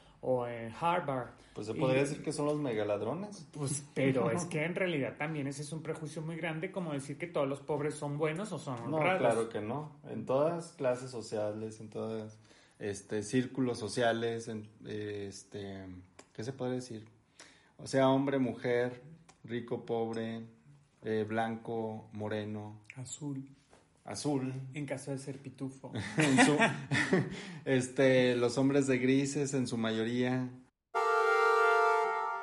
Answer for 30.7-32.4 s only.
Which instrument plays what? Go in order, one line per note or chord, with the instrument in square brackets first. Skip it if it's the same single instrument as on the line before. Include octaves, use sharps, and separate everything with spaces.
[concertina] G4 A4 A#4 F5